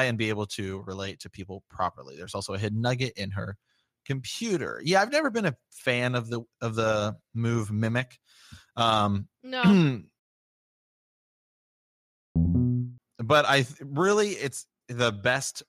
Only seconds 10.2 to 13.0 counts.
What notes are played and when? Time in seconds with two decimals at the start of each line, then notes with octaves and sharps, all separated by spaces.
12.36 E2
12.45 F2
12.55 B2